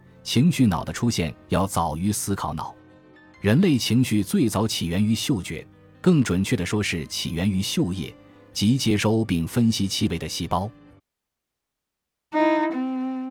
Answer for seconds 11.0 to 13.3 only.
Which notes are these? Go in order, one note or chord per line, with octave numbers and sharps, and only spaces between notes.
D#4 E4
C4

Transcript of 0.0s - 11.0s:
情绪脑的出现要早于思考脑。人类情绪最早起源于嗅觉，更准确的说是起源于嗅液即接收并分析气味的细胞。